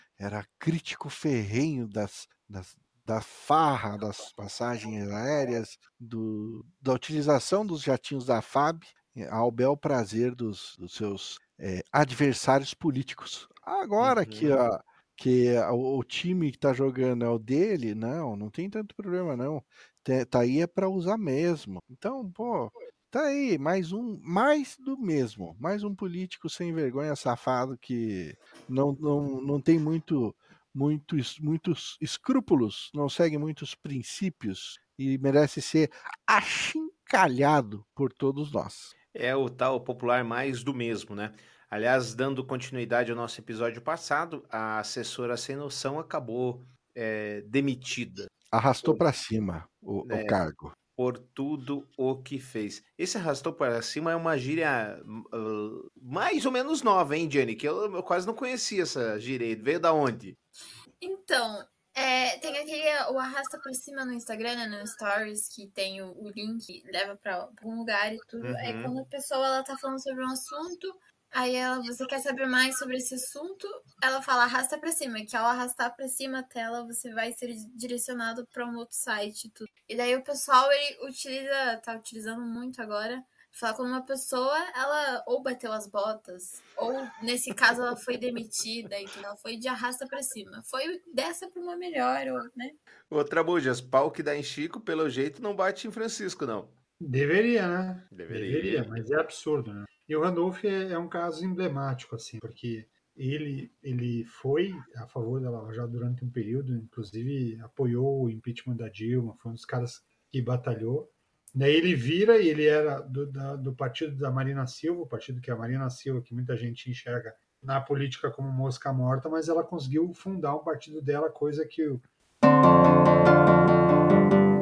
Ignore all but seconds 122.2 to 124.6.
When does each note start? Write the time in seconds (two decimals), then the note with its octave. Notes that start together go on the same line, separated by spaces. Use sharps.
122.43 D3 C4
122.63 F2
122.84 D3
123.05 F2
123.25 D3 F4
123.47 F2
123.67 F2
123.89 D3
124.10 G2
124.31 G2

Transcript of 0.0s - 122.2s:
era crítico ferrenho das, das, da farra das passagens aéreas, do, da utilização dos jatinhos da FAB ao bel prazer dos, dos seus eh, adversários políticos. Agora que Uhum. a, que o, o time que tá jogando é o dele, não, não tem tanto problema não. Tá aí é para usar mesmo. Então, pô, tá aí mais um, mais do mesmo, mais um político sem vergonha safado que não, não, não tem muito muitos, muitos escrúpulos, não segue muitos princípios e merece ser achincalhado por todos nós. É o tal popular mais do mesmo, né? Aliás, dando continuidade ao nosso episódio passado, a assessora sem noção acabou é, demitida. Arrastou para cima o, é, o, cargo. Por tudo o que fez. Esse arrastou para cima é uma gíria uh, mais ou menos nova, hein, Jenny? Que eu, eu quase não conhecia essa gíria. Veio da onde? Então, é, tem aquele o arrasta pra cima no Instagram, né, no Stories, que tem o, o link, leva pra, pra, um lugar e tudo. Uhum. É quando a pessoa ela tá falando sobre um assunto, aí ela, você quer saber mais sobre esse assunto, ela fala arrasta pra cima, que ao arrastar pra cima a tela, você vai ser direcionado pra um outro site e tudo. E daí o pessoal, ele utiliza, tá utilizando muito agora, falar quando uma pessoa, ela ou bateu as botas, ou nesse caso ela foi demitida, então ela foi de arrasta para cima. Foi dessa para uma melhor, né? Outra bujas, pau que dá em Chico, pelo jeito não bate em Francisco, não. Deveria, né? Deveria, Deveria mas é absurdo, né? E o Randolph é, é um caso emblemático, assim, porque ele, ele foi a favor da Lava Jato durante um período, inclusive apoiou o impeachment da Dilma, foi um dos caras que batalhou, Daí ele vira e ele era do, da, do partido da Marina Silva, o partido que é a Marina Silva, que muita gente enxerga na política como mosca morta, mas ela conseguiu fundar um partido dela, coisa que o,